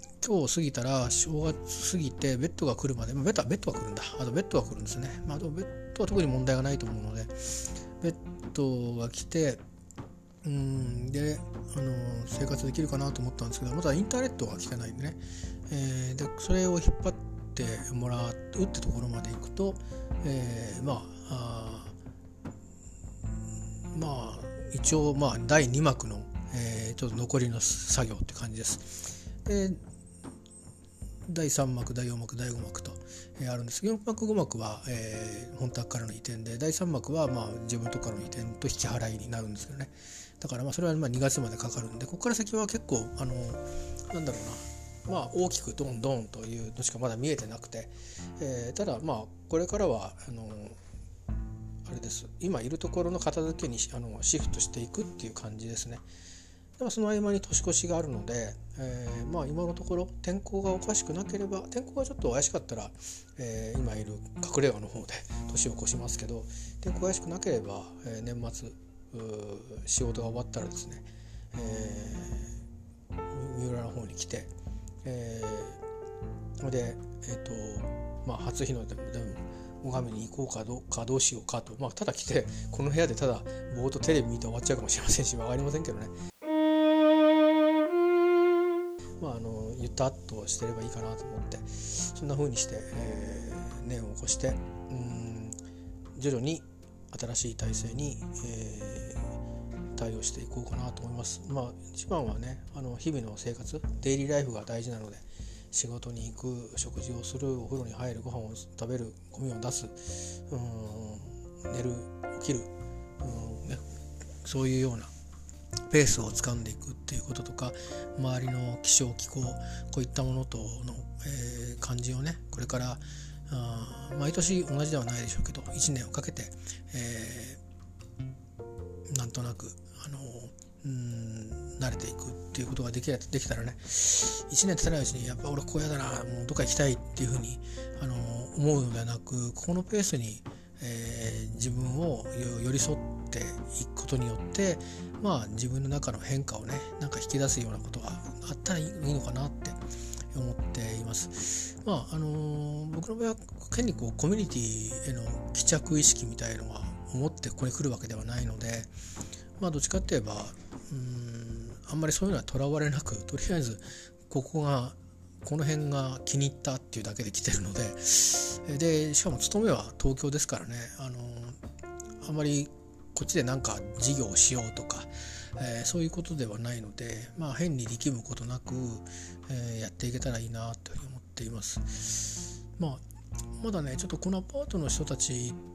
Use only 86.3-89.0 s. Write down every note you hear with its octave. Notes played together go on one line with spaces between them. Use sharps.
D#4
F4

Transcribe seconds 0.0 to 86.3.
今日過ぎたら正月過ぎてベッドが来るまで、まあ、ベッドはベッドが来るんだ。あとベッドが来るんですね、まあ、とベッドは特に問題がないと思うのでベッドが来てうんであの生活できるかなと思ったんですけどまだインターネットが来てないんでね、えー、でそれを引っ張ってもらうってところまで行くと、えー、まああまあ 一応まあ第2幕の、えー、ちょっと残りの作業って感じです。で 第3幕第4幕第5幕と、えー、あるんです4幕5幕は、えー、本宅からの移転で第3幕は、まあ、自分とかの移転と引き払いになるんですよね だからまあそれはまあ2月までかかるんでここから先は結構あの なんだろうなまあ大きくドンドンというのしかまだ見えてなくて、えー、ただまあこれからはあのあれです今いるところの片付けにあのシフトしていくっていう感じですね。でもその合間に年越しがあるので、えー、まあ今のところ天候がおかしくなければ天候がちょっと怪しかったら、えー、今いる隠れ家の方で年を越しますけど天候が怪しくなければ、えー、年末仕事が終わったらですね、えー、三浦の方に来て、えー、でえっ、とまあ初日の出もでも最上に行こうかどうかどうしようかと、まあ、ただ来てこの部屋でただぼーっとテレビ見て終わっちゃうかもしれませんし分かりませんけどね、